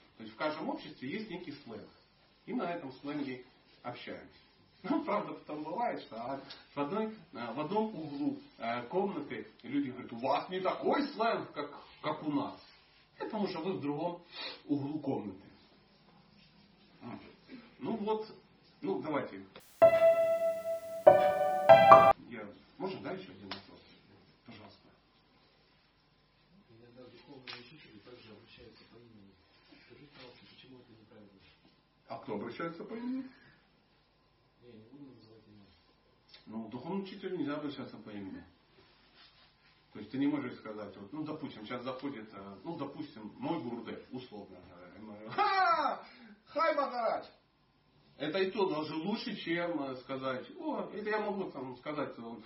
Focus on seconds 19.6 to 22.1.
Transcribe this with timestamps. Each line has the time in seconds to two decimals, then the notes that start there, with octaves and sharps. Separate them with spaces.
19.82 E5
21.07 D5 F#5
21.69 E5 G5
21.91 D6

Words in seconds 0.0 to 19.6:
То есть в каждом обществе есть некий сленг. И на этом сленге общаемся. Ну, правда, потом бывает, что в, одной, э, в одном углу э, комнаты люди говорят, у вас не такой сленг, как, как у нас. Потому что вы в другом углу комнаты. Ну вот, ну давайте,